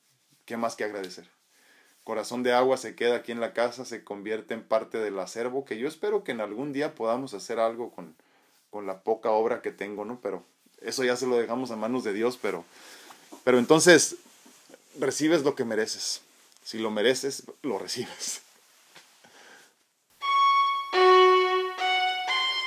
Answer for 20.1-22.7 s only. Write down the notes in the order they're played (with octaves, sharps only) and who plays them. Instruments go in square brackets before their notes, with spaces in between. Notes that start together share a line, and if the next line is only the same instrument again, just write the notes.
[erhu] C#6
F#4
F#5
C6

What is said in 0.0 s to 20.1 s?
qué más que agradecer. Corazón de agua se queda aquí en la casa, se convierte en parte del acervo, que yo espero que en algún día podamos hacer algo con, con la poca obra que tengo, ¿no? Pero eso ya se lo dejamos a manos de Dios, pero, pero entonces recibes lo que mereces. Si lo mereces, lo recibes.